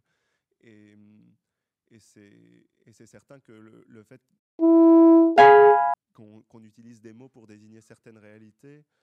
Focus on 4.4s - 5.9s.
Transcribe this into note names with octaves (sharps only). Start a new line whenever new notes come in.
E4
G#4 F5 G#5 B5